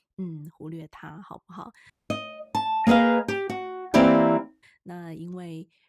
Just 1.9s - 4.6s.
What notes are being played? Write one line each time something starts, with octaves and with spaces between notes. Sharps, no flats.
D#5
A5
A#3 G#4 B4 D#5 F5
G4
F#4
E3 A#3 C4 E4 G4 D5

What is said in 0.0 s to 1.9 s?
嗯忽略它，好不好？